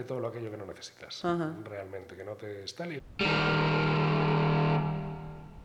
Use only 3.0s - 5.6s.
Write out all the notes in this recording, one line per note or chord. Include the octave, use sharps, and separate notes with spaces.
D#3 G3